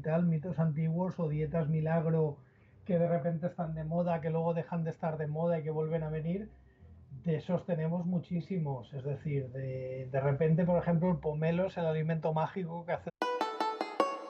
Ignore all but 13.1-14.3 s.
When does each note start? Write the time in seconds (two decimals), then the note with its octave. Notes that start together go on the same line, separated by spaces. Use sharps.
13.22 B4
13.41 A4
13.60 A4
13.81 G#4
14.00 C#5